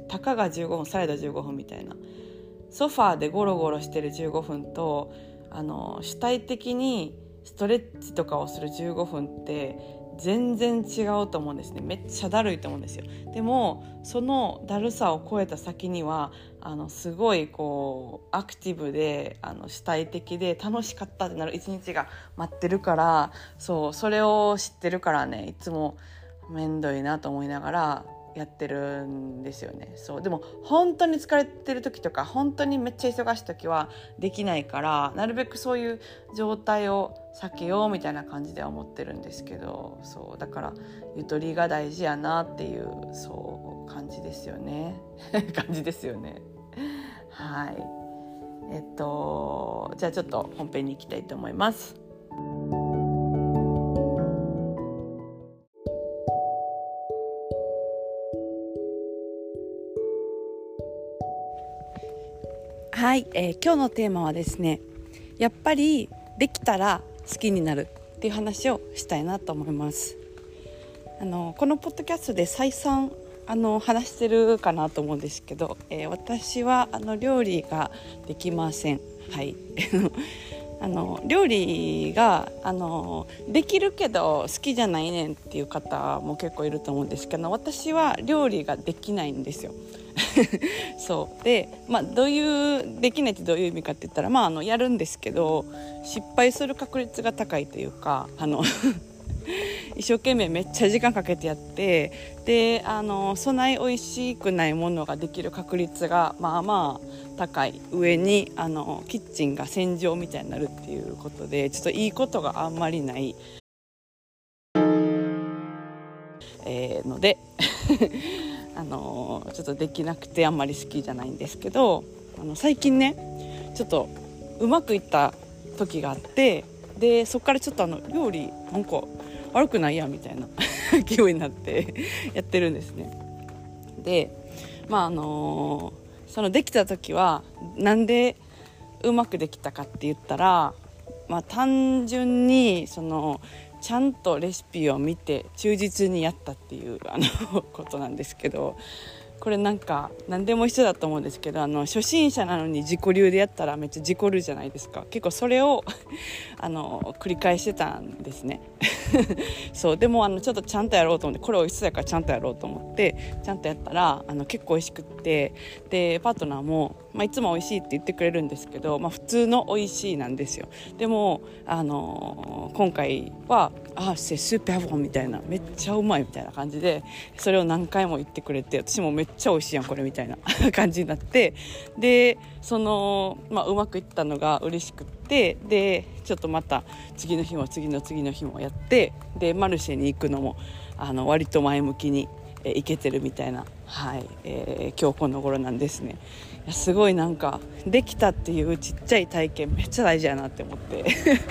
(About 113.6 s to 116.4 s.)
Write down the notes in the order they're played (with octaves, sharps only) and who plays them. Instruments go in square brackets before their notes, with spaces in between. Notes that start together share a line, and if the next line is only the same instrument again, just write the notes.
[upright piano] D#3 F3 D#4 G#4 A4